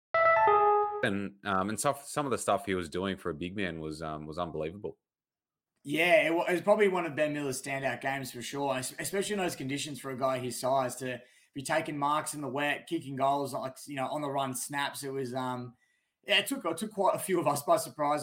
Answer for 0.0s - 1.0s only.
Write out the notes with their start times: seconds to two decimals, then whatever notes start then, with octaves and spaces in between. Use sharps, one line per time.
0.14 E5
0.25 E5
0.36 A5
0.47 G#4